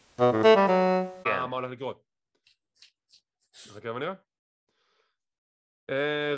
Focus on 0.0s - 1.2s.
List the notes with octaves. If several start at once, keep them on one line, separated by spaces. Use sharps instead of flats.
B2
A2
A3
G3
F#3